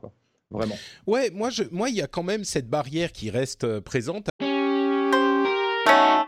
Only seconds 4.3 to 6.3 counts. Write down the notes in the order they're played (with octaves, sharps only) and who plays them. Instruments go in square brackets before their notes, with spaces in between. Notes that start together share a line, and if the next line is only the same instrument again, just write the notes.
[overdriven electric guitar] C#4 [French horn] G4
[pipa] C5
[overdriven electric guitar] A#4
[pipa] A3 C#4 [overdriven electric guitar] D#4 F#4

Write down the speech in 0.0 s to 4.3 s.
Quoi. Vraiment. Ouais, moi, je, moi, il y a quand même cette barrière qui reste euh, présente